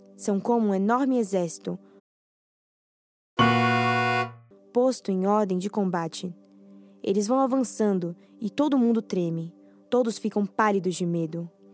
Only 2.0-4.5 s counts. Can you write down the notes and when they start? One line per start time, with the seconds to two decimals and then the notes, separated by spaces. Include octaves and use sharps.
3.39 A#2 F#4 B4 F5 C#6 F#7